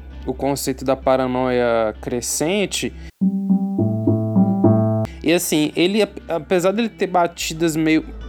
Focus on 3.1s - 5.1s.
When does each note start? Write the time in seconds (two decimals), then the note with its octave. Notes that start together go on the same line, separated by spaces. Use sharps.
3.21 G3
3.49 G3
3.78 A2
4.07 A2
4.36 G3
4.64 A2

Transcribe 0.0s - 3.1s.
o conceito da paranoia crescente.